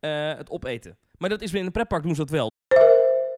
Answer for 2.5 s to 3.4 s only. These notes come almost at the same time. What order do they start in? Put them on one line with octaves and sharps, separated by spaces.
C5 E5 A#4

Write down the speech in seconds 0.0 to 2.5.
het opeten. Maar dat is weer in een pretpark doen ze dat wel.